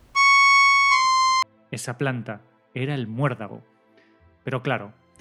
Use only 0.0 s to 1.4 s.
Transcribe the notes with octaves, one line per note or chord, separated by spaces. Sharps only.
C#6
C6